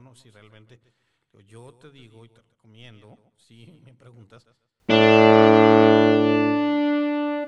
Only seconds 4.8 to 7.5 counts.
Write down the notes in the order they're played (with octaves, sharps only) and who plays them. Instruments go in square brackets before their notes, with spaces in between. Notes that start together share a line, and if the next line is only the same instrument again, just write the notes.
[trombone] A2 [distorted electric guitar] D4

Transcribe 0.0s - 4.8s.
no, si realmente yo te digo y te recomiendo, si me preguntas,